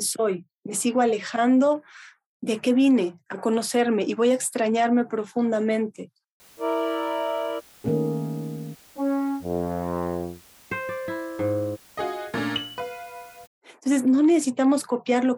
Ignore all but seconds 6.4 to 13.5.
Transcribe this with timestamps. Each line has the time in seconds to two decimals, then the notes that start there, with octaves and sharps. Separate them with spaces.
6.60 E4 A#4 D5
7.84 D#3 A3 A#3 C#4 G#4
8.98 C#4
9.42 F2
10.71 C5
10.89 D5
11.08 E4
11.39 G#2
11.97 F4 F#4 G#4 D#5
12.34 A#2 A3 C#4 D4
12.56 F#7
12.78 B4 F5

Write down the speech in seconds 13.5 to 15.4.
Entonces, no necesitamos copiar lo